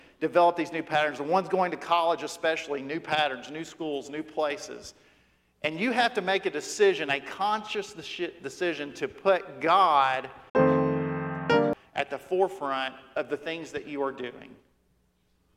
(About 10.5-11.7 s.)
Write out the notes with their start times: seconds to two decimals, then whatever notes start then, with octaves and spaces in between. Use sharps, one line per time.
10.55 F2 D#3 A3 C4 C5
11.50 D3 G3 A#3 D4 A#4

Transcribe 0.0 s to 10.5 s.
develop these new patterns. The ones going to college, especially, new patterns, new schools, new places. And you have to make a decision, a conscious decision to put God